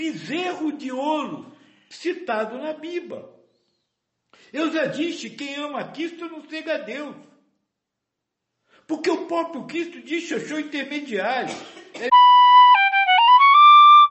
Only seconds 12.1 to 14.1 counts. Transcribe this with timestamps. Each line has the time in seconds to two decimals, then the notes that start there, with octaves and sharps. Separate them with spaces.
12.11 B5
12.74 G5
12.91 G5
13.06 F#5
13.18 A#5
13.28 B5
13.39 C#6
13.54 D6